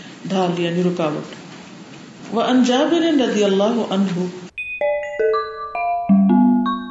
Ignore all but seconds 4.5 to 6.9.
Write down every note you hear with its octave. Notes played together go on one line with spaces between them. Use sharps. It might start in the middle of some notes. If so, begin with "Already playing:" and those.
D#7
D5
B6
A4
D6
F5
G3
B3
C#6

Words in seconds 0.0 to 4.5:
ڈھال یعنی رکاوٹ۔ وہ انجابر رضی اللہ عنہ،